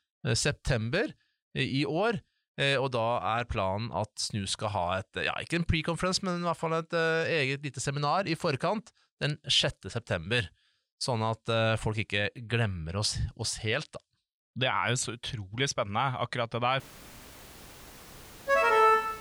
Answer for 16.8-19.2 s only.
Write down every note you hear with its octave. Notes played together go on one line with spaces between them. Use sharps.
C#5
E5
A#4
A4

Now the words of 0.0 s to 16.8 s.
september eh, i år. Eh, og da er planen at SNU skal ha et, ja, ikke en pre-conference, men i hvert fall et eh, eget lite seminar i forkant den 6. september, sånn at eh, folk ikke glemmer oss, oss helt, da. Det er jo så utrolig spennende, akkurat det der.